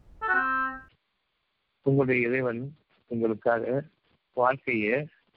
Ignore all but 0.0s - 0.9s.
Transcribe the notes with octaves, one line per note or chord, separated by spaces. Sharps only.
A4
F#4
C4